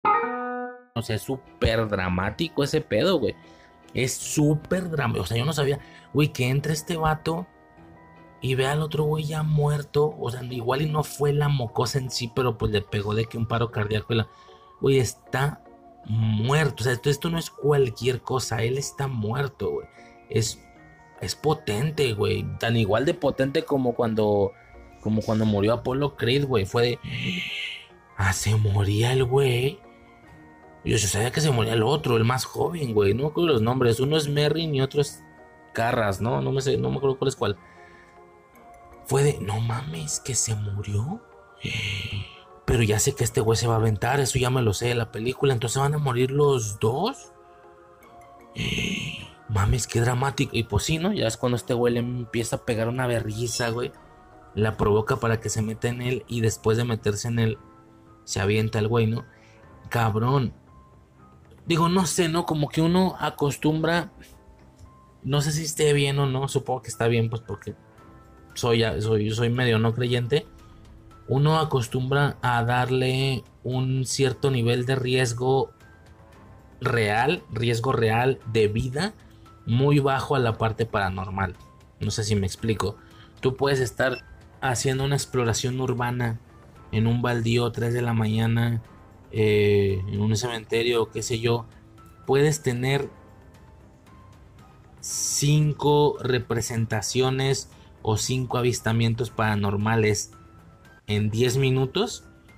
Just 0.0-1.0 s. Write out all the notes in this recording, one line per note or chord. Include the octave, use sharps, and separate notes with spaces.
G#4
A#4
B3